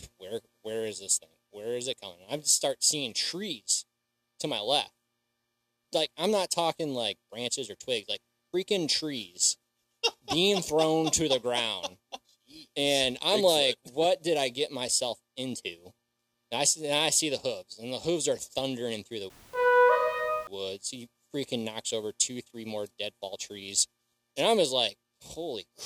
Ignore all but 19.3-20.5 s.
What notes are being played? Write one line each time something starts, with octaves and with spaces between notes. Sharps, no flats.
B4
D#5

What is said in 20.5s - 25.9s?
woods. He freaking knocks over two, three more deadfall trees. And I'm just like, holy